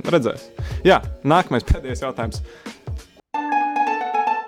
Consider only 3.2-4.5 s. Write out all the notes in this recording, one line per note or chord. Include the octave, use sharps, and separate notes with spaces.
D4 A5
G#5
D4
G#5
A4 A5
F#5
A4 G#5
A5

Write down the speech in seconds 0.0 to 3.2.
Redzēs. Jā, nākamais pēdējais jautājums.